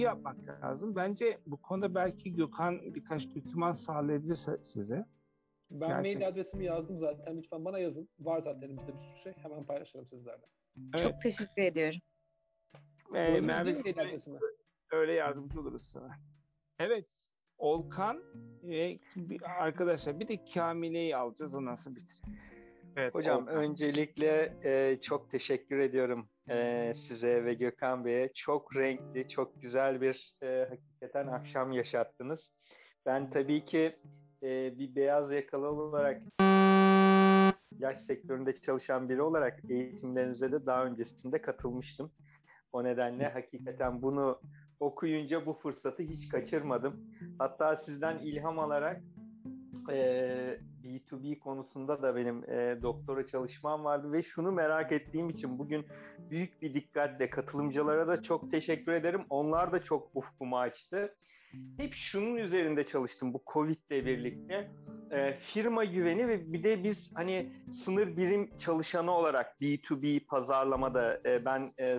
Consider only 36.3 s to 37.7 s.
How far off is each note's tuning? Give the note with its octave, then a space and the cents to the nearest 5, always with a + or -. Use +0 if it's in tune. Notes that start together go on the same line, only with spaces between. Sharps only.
G3 -30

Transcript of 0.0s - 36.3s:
yapmak lazım. Bence bu konuda belki Gökhan birkaç doküman sağlayabilirse size. Ben Gerçekten. mail adresimi yazdım zaten. Lütfen bana yazın. Var zaten elimizde bir sürü şey. Hemen paylaşırım sizlerle. Evet. Çok teşekkür ediyorum. Ee, Merve, öyle yardımcı oluruz sana. Evet. Olkan ve arkadaşlar bir de Kamile'yi alacağız ondan sonra bitireceğiz. Evet, Hocam Olkan. öncelikle e, çok teşekkür ediyorum e, size ve Gökhan Bey'e. Çok renkli, çok güzel bir e, hakikaten akşam yaşattınız. Ben tabii ki e, bir beyaz yakalı olarak